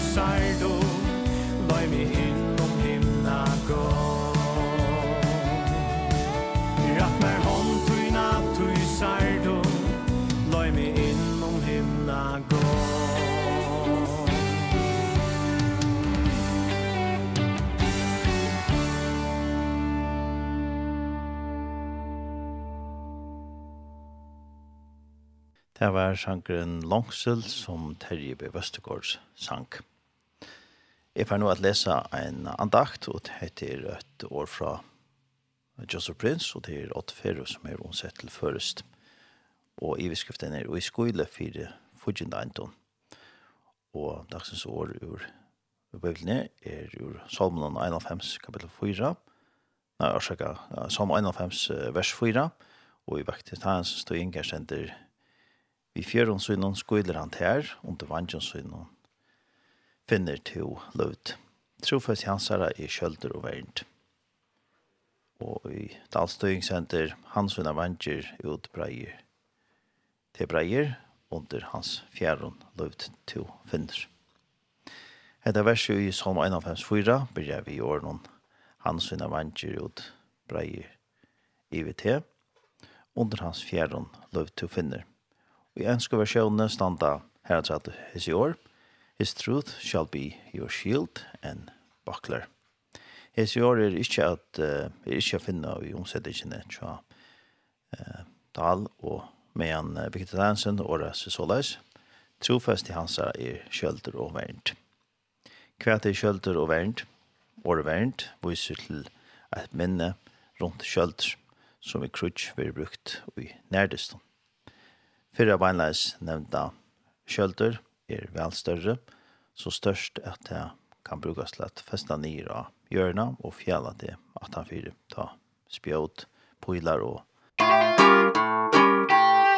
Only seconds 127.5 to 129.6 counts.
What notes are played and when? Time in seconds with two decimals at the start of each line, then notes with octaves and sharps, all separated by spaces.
127.60 A2 F4
127.71 G4
127.81 F4
127.98 G3 C#4 G4 A#4
128.35 A2
128.73 G3 C#4 G4 A#4
129.10 A2 G4